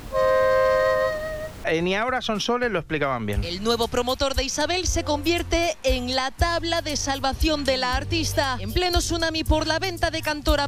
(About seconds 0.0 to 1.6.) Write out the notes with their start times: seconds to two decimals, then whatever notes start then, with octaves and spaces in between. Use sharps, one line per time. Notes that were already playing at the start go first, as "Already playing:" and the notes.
0.13 C5 D#5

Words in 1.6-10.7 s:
eh, ni ahora son soles lo explicaban bien. El nuevo promotor de Isabel se convierte en la tabla de salvación de la artista. En pleno tsunami por la venta de Cantora